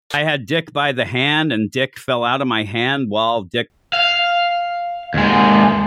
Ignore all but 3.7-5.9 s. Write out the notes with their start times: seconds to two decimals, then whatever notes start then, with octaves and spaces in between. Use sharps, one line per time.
3.93 F5
5.14 D#2 G#3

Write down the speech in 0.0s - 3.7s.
I had Dick by the hand and Dick fell out of my hand while Dick